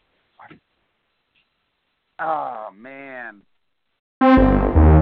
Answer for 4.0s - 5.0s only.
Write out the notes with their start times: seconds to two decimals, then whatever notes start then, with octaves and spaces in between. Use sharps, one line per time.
4.21 C4
4.37 G1
4.75 D#2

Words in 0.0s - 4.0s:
Oh man,